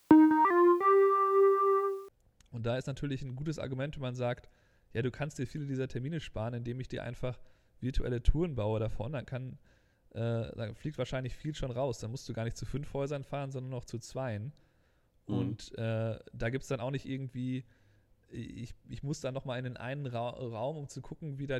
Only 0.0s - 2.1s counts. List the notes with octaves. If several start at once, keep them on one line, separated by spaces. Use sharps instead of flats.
D#4
D#4
G4
F4
G4